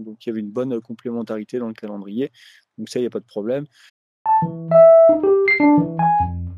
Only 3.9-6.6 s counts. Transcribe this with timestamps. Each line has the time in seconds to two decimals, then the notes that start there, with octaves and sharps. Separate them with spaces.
4.26 A5
4.42 E3
4.71 E5
5.09 D#4
5.23 G4
5.48 C7
5.60 D4
5.78 E3
5.99 G#5
6.20 F2